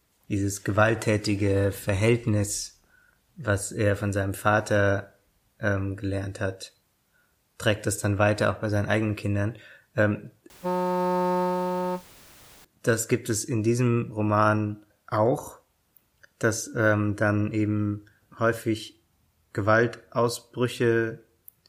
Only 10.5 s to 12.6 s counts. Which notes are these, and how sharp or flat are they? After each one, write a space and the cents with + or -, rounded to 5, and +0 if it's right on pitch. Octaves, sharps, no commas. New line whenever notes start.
F#3 -40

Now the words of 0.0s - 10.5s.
dieses gewalttätige Verhältnis, was er von seinem Vater ähm, gelernt hat, trägt das dann weiter auch bei seinen eigenen Kindern. Ähm,